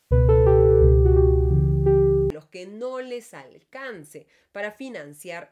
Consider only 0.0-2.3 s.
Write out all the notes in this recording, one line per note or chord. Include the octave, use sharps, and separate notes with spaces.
C#2 B2 B4
A4
G4
C#2 B2
F#4
G4
C#2 C#3 E3
G4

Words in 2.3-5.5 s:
los que no les alcance para financiar